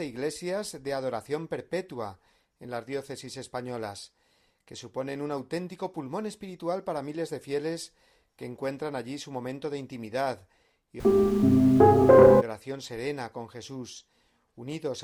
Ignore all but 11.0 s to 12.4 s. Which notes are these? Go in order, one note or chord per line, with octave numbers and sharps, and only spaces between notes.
G#3 G4
C3
C3 G#4
G4
C5
G#3 G4 B4